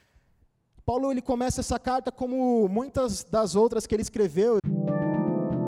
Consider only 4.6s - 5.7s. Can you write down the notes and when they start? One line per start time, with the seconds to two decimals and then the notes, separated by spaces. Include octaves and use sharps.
4.64 D3 E3 G3
4.87 F3 D4 D5
5.02 D#4
5.14 F3 G#3 A3
5.27 B3
5.50 C3 F3 D4